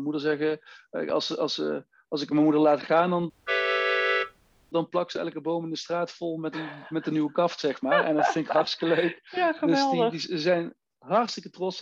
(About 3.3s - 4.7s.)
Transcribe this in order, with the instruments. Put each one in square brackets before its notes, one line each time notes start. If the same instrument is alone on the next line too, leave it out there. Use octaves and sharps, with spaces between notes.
[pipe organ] G4 A4 B4 C#5 E5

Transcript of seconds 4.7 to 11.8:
dan plak ze elke boom in de straat vol met een, met een nieuwe kaft, zeg maar. En dat vind ik hartstikke leuk. Ja, geweldig. Dus die, die zijn hartstikke trots